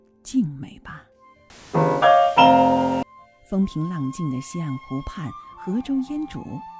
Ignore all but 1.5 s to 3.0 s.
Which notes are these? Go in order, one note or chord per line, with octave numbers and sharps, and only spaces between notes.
G1 C#3
C#5 D#5 F5 D6 G6 G#6
F1 C4 F5 A#5 E7 G7